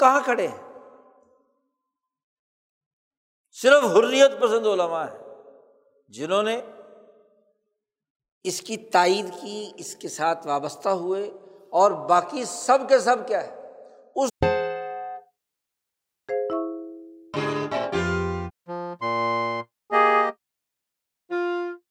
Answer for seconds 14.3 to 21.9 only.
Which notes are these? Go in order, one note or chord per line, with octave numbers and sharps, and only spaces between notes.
G#4 C5 F#5 A5
G#4 C5 F5
E4 E5 C#6
G#2 D3 G#4
A2 C4 D5 E5 G#5
F2 F3 B3 F4 G4
F3
A#2 C6
A#3 G4 G#4 D#5
F4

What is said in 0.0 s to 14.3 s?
کہاں کھڑے ہیں؟ صرف حریت پسند علما ہے جنہوں نے اس کی تائید کی، اس کے ساتھ وابستہ ہوئے اور باقی سب کے سب کیا ہے، اس